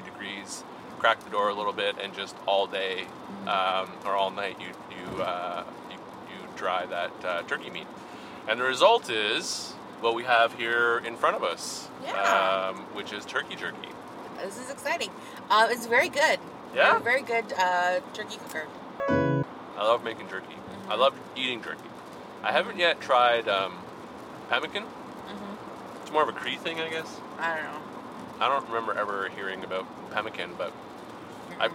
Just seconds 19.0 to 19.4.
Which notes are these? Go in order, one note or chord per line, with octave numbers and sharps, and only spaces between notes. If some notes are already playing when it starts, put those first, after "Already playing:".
Already playing: C#5 E5
C#3 E3 C#4 B4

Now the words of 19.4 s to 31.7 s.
I love making jerky. I love eating jerky. I haven't yet tried um, pemmican. It's more of a Cree thing, I guess. I don't know. I don't remember ever hearing about pemmican, but I've